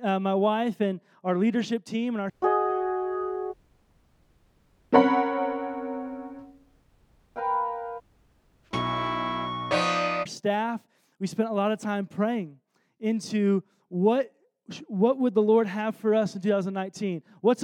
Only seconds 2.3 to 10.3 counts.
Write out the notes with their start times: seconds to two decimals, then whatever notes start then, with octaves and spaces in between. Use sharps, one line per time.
2.42 F#4 G#4 D#5
4.92 C4 C#4 A#4 C#5 F#5 B5
7.36 A#4 B4 F5 G5
8.73 B1 E4 C#6
9.71 F3 B3 D#4 D5 D#6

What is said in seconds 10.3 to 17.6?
staff, we spent a lot of time praying into what, what would the Lord have for us in 2019? What's